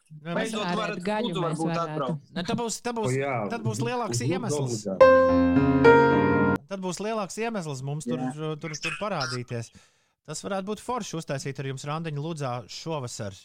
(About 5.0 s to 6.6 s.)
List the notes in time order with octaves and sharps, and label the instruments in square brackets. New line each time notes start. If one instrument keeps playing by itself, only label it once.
[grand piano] F2 [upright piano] C5
[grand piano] F2
C#3
[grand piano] A#3 [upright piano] A#4
[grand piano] G2
G3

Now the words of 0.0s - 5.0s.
mēs- Beidzot, varat gaļu lūdzu varbūt atbraukt. Ne, tad būs, tad būs, jā, tad būs lielāks Lūdzu iemesls.